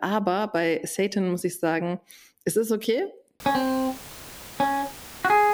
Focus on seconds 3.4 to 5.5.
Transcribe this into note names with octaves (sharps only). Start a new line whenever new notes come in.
C#4
C4
C#4
F#4
G#4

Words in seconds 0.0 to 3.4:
Aber bei Satan muss ich sagen, es ist okay,